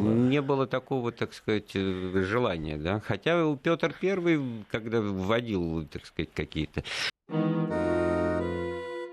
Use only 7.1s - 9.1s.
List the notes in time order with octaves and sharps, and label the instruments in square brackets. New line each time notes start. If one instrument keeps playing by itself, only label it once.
[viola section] D#3 G#3 B3 [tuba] E3
[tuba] F2 [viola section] A3 F4 [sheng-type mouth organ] D#4 F#4 A#4
[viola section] F4 [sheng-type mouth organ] B4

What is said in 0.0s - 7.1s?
не было такого, так сказать, э, желания, да. Хотя Петр Первый когда вводил, так сказать, какие-то